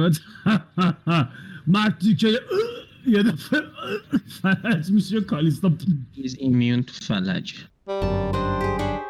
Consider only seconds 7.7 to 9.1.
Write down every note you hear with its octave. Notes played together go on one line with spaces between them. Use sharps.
G3
G1 F#2 A5
G3 D4 C5 D#5
G4 G#4
D4 C5 C#5 B5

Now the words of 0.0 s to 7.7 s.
بهت مردی که یه دفعه فلج میشه کالیستا He's immune to فلج